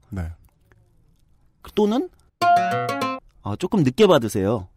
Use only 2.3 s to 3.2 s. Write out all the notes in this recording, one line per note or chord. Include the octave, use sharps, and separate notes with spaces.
F4
F#3
B2
C#4
C4